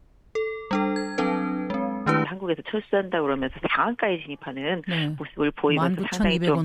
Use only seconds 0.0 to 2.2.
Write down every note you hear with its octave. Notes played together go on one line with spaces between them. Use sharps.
A4
G3 D4 A4
G#6
F#3 C4 D4 A4 B4
G#3 C4
D#3 A3 D4 E4 G4 B4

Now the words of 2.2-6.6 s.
한국에서 철수한다 그러면서 상한가에 진입하는 네. 모습을 보이면서 상당히 좀